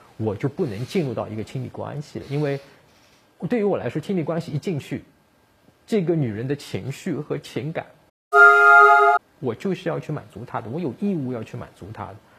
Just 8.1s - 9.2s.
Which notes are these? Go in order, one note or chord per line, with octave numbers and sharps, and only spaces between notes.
G#4 F5 D#6 F6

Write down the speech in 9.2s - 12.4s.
我就是要去满足她的，我有义务要去满足她的，